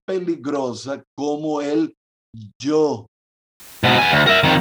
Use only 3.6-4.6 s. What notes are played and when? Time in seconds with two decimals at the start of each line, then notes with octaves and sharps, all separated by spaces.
3.84 G#2 B2
3.98 B3 G#5
4.12 D2
4.27 A#4 E5
4.43 F2 D#3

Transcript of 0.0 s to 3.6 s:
peligrosa como el yo.